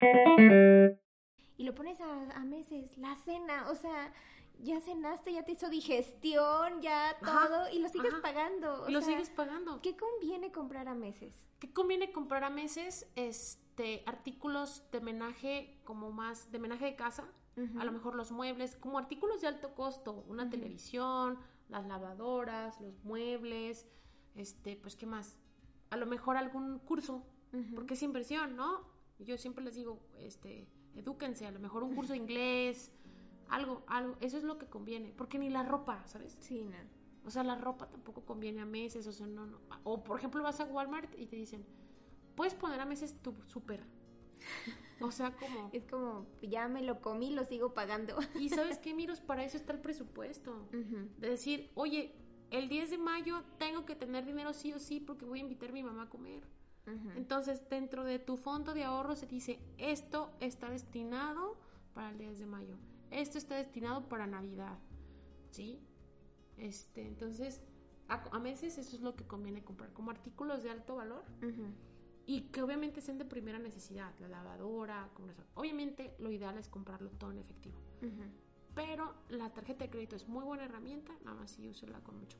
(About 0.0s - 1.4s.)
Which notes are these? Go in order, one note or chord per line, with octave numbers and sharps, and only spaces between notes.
B3
B3
E4
A3
G3